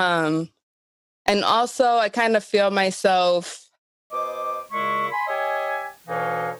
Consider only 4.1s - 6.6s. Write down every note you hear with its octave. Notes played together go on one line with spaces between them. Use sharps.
B2 C5 D#5 D6
A#2 C#3 G#3 E4 C#6
G#5 B5 C6
G4 C#5 D#5 E5 G#5
D2 B2 E3 D#4 C#5 F5